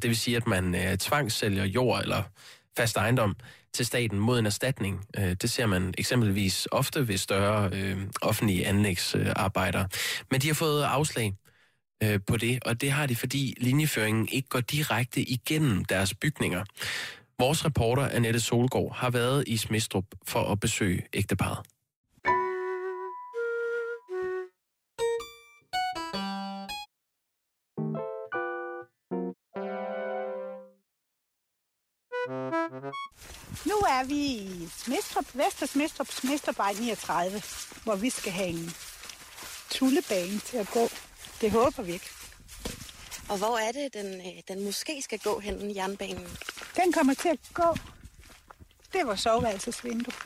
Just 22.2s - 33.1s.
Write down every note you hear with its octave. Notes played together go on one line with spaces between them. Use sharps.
F#4 B5 A6 C#7
A#4
F#4
A#4
D6
F#5
E4
G3
G#5
D#3 A3 G4
A4 C5 E5
F4 B4 G5 D6 F#6
F#3 C4 F4 A#4
G3 G#3 C5 E5 F#5
B4
C3
E4
C3
C#3
C#6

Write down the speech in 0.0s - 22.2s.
det vil sige, at man øh, tvangssælger jord eller fast ejendom til staten mod en erstatning. Øh, det ser man eksempelvis ofte ved større øh, offentlige anlægsarbejder. Men de har fået afslag øh, på det, og det har de, fordi linjeføringen ikke går direkte igennem deres bygninger. Vores reporter Annette Solgaard har været i Smistrup for at besøge ægteparret.